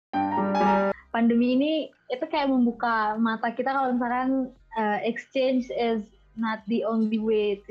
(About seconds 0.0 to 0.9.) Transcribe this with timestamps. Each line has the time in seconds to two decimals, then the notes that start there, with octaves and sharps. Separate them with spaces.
0.13 G2 G5
0.31 A#5
0.37 G3
0.55 G#5
0.60 G3
0.66 A#5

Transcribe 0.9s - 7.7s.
pandemi ini itu kayak membuka mata kita kalau misalkan uh, exchange is not the only way to